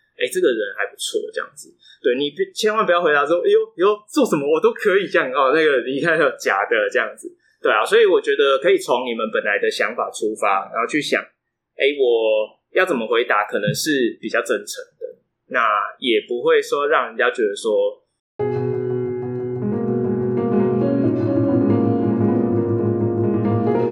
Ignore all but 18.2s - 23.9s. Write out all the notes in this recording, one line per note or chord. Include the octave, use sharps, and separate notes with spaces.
B2 G#4
B2
B2
B2
B2
B2
B2
B2
G#3
B2 A#3
B2
B2 G#3
B2
B2 A#3
B2 G#3
A#3
B2
C#4
B2
A#2 D#4
A#2
C#4
A#2
C#4
A#2 B3
G#3
A#2 A#3
A#2
A#2 G#3
A#3
A#2 G#3
B3
A#2 A#3
A#2 G#3
A#3
A#2
G#3
A#2
A#2 A#3
A#2
G#3
A#2
A#3
A#2
B2 G#4
A#4